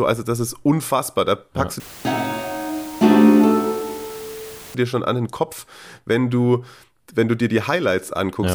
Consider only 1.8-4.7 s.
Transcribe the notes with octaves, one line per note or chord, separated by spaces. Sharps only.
D#4 C#5 E5 F#5
A3 D4 D#4 F#4 G4 C5
A4